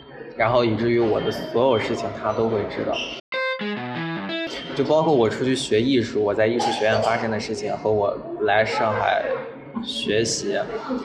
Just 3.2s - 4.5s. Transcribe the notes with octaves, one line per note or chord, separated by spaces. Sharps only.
C5
G#3
B2
E3
G2
E4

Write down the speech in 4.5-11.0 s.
就包括我出去学艺术，我在艺术学院发生的事情和我来上海学习，